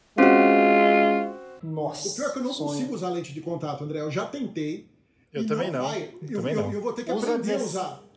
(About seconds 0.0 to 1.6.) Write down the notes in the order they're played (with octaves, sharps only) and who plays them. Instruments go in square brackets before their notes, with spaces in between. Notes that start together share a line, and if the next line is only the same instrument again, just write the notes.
[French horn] G#3 [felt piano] C4 F#4 [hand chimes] C#4 [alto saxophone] F4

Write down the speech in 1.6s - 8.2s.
Nossa. O pior é que eu não sonho. consigo usar lente de contato, André. Eu já tentei. Eu e também não. Vai. Eu Eu, também eu- não. eu vou ter que Usa aprender a 17 usar.